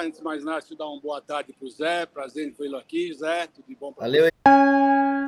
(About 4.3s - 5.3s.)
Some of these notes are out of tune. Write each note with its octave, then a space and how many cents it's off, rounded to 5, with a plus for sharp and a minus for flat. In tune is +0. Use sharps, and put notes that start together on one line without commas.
C#4 +0 G#5 -25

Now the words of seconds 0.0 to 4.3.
Antes de mais nada, eu dar uma boa tarde pro Zé. Prazer em vê-lo aqui, Zé. Tudo bom pra Valeu, você?